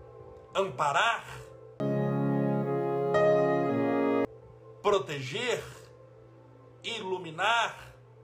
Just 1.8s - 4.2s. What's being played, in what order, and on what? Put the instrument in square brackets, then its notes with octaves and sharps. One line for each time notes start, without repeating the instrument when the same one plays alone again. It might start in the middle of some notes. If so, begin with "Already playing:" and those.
Already playing: [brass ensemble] C#3 F3 G#3 C#4 [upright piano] D#5
[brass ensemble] C#3 F3 C#4 F4 G#4
[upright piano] D#5
[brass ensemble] A#2 A#3 C#4 G#4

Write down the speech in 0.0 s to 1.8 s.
amparar,